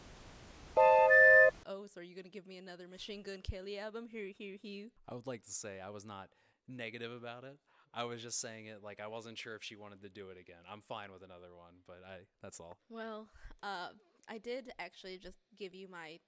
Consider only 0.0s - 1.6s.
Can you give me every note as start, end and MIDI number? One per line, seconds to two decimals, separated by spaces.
0.77 1.49 72
0.77 1.49 75
0.77 1.09 81
1.10 1.44 93